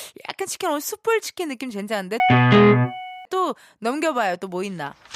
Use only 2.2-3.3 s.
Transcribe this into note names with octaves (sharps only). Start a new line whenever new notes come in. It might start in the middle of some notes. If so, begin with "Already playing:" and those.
Already playing: F#5
B2
G#3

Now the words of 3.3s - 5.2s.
또 넘겨봐요. 또 뭐 있나?